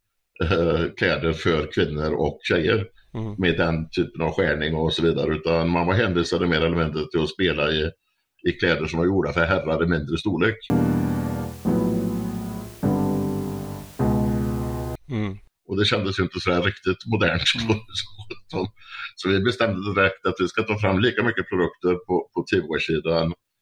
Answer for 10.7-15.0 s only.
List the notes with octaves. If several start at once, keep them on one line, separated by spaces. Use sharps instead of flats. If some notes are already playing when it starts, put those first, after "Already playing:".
Already playing: E2 B2 G3 A#3 D4
A#1 A2 F#3 B3
G#1 G2 D3 G3 B3
C#2 B2 G#3